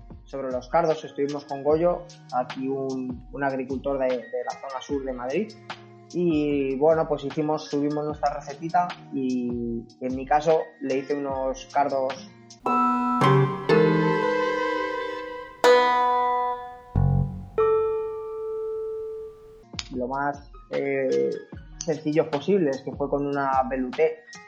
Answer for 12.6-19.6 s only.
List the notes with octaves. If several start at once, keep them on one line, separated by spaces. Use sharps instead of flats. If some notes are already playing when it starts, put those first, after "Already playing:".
B3 E6
C#3 F#3 G4 C6 D6
E3 G#3 D#4 G4 A4 A#4 C5 B5
B4
B3
F#1
A4 D6